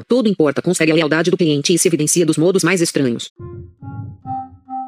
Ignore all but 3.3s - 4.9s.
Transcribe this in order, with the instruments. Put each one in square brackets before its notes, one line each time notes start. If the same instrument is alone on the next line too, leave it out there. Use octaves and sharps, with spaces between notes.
[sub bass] F2 [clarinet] F4
[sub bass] F2
[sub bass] F#2 [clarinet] C#4
[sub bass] G#2
F#2
[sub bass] F#2 [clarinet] C4
[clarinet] C4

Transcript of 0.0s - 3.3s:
todo importa consegue a lealdade do cliente e se evidencia dos modos mais estranhos.